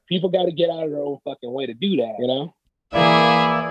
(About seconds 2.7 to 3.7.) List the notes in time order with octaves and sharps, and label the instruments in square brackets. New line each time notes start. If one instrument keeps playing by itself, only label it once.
[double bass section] E3 [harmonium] A#3 D5 [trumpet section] E4 [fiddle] G#4 E5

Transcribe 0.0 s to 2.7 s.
people got to get out of their own fucking way to do that, you know?